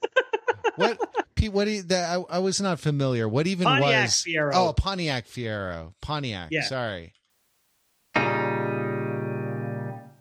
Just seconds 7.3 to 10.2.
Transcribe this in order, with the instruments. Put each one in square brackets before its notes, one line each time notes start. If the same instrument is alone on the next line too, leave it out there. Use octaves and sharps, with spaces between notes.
[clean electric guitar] A#2 C#3 G3 D#4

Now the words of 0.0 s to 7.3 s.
what? Pete, what? Do you, that, I, I was not familiar. What even Pontiac was? Fiero. Oh, a Pontiac Fiero. Pontiac. Yeah. Sorry.